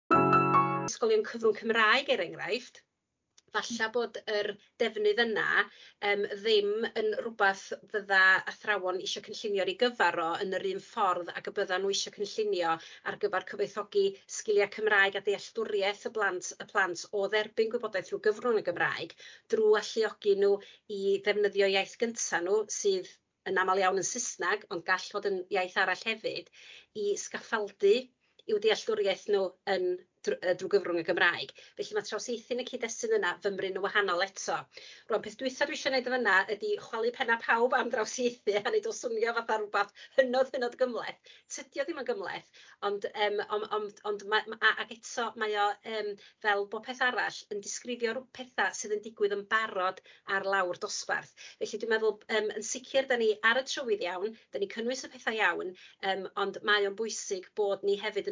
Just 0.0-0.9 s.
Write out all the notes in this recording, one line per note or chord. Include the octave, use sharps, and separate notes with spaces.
C#3 F#3 E4 E6
E6
C#6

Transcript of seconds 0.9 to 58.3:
ysgolion cyfrwng Cymraeg er enghraifft falla bod yr defnydd yna um, ddim yn rhywbeth fydda athrawon eisiau cynllunio ar 'i gyfar o yn yr un ffordd ac y byddan nhw eisiau cynllunio ar gyfar cyfoethogi sgiliau Cymraeg a dealltwriaeth y blant y plant o dderbyn gwybodaeth rhyw gyfrwng y Gymraeg drwy alluogi nhw i ddefnyddio iaith gynta nhw sydd yn aml iawn yn Sysnag ond gall fod yn iaith arall hefyd i sgaffaldu i'w dealltwriaeth nhw yn drw, yy drwy gyfrwng y Gymraeg. Felly ma' trawsaethu'n y cyd-destun yna fymryn yn wahanol eto. Rŵan peth dwytha dwi isio neud yna ydy chwalu penna pawb am drawsaethu a neud o swnio fatha rhywbeth hynod hynod gymleth. Tydio ddim yn gymleth ond um, ond, ond ond ma' ma' a- ag eto mae o um, fel bo' peth arall yn disgrifio rw- petha sydd yn digwydd yn barod ar lawr dosbarth. Felly dwi'n meddwl um, yn sicr da ni ar y trywydd iawn, da ni cynnwys y pethau iawn um, ond mae o'n bwysig bod ni hefyd